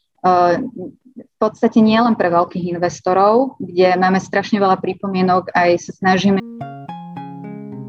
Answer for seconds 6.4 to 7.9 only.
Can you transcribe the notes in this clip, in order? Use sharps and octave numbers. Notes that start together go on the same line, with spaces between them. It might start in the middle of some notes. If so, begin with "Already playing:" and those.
Already playing: A#3
C#3 F5
F3 G#5
C#3 G#5
G#3
C3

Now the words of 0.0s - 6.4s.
Uh, v podstate nie len pre veľkých investorov, kde máme strašne veľa prípomienok, aj sa snažíme